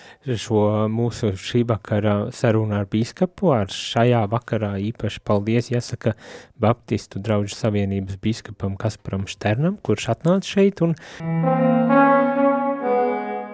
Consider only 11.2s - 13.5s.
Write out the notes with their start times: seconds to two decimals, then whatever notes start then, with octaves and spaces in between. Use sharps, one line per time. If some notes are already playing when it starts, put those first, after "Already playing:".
Already playing: E3
11.43 A#3 C4
11.89 B3 C#4
12.35 C#4
12.81 G#3 B3